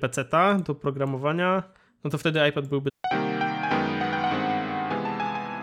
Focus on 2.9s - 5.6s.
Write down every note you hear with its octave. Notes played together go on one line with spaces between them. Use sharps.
F#5
C3 D#3 G3 A#3 G5
G5
G#5
F#2 D#3 G#3 B3 G5
F#5
G5
F#5
G2 D#3 G#3 C4
C3 E3 G#3 B3 G#5
A5
G#5
G#5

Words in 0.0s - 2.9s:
PC-ta do programowania, no to wtedy iPad byłby